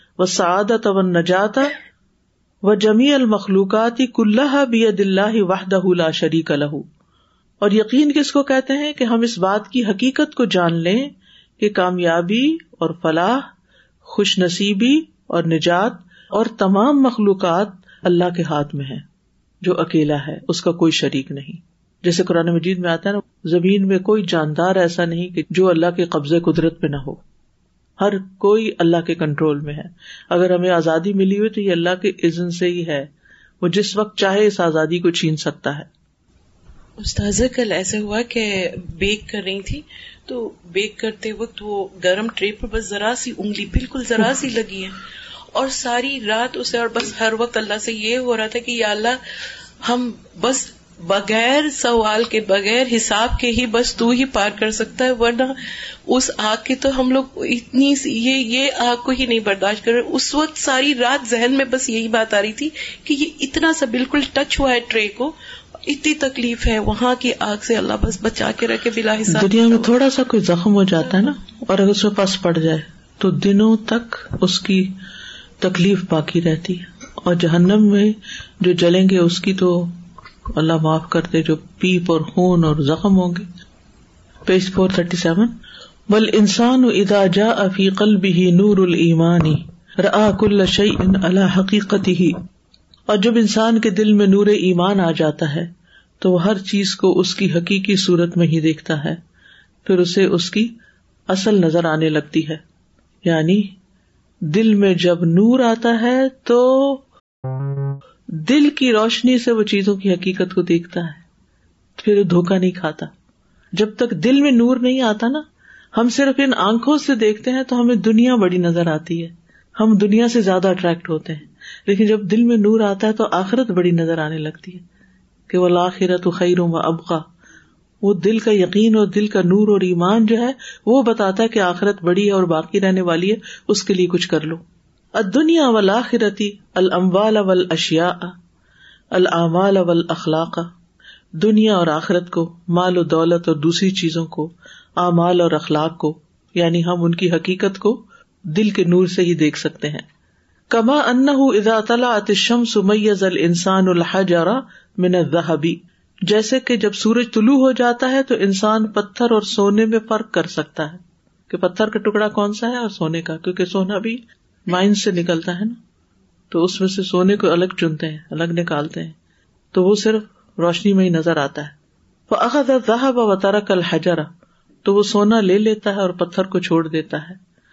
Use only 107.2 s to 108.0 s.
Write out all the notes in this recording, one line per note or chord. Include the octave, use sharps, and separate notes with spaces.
C3
C#3
C#3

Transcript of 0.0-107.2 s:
و سعادت و نجات و جمی المخلوقات کلّہ بید اللہ وحدہ لا شریک لہ اور یقین کس کو کہتے ہیں کہ ہم اس بات کی حقیقت کو جان لیں کہ کامیابی اور فلاح، خوش نصیبی اور نجات اور تمام مخلوقات اللہ کے ہاتھ میں ہے جو اکیلا ہے، اس کا کوئی شریک نہیں۔ جیسے قرآن مجید میں آتا ہے نا زمین میں کوئی جاندار ایسا نہیں کہ جو اللہ کے قبضے قدرت پہ نہ ہو۔ ہر کوئی اللہ کے کنٹرول میں ہے۔ اگر ہمیں آزادی ملی ہوئی تو یہ اللہ کے عزن سے ہی ہے۔ وہ جس وقت چاہے اس آزادی کو چھین سکتا ہے۔ استاذ کل ایسا ہوا کہ بیک کر رہی تھی، تو بیک کرتے وقت وہ گرم ٹرے پر بس ذرا سی انگلی بالکل ذرا سی لگی ہے اور ساری رات اسے، اور بس ہر وقت اللہ سے یہ ہو رہا تھا کہ یا اللہ، ہم بس بغیر سوال کے بغیر حساب کے ہی بس تو ہی پار کر سکتا ہے ورنہ اس آگ کی تو ہم لوگ اتنی یہ یہ آگ کو ہی نہیں برداشت کر رہے۔ اس وقت ساری رات ذہن میں بس یہی بات آ رہی تھی کہ یہ اتنا سا بالکل ٹچ ہوا ہے ٹرے کو اتنی تکلیف ہے وہاں کی آگ سے اللہ بس بچا کے رکھے بلا حساب دنیا میں تھوڑا سا کوئی زخم ہو جاتا ہے نا اور اگر اس کے پاس پڑ جائے تو دنوں تک اس کی تکلیف باقی رہتی ہے۔ اور جہنم میں جو جلیں گے اس کی تو اللہ معاف کرتے جو پیپ اور خون اور زخم ہوں گے۔ پیج فور تھرٹی سیون بل انسان ادا جا افی قلبی نور المانی را کل شعین اللہ حقیقت ہی اور جب انسان کے دل میں نور ایمان آ جاتا ہے، تو وہ ہر چیز کو اس کی حقیقی صورت میں ہی دیکھتا ہے۔ پھر اسے اس کی اصل نظر آنے لگتی ہے۔ یعنی دل میں جب نور آتا ہے، تو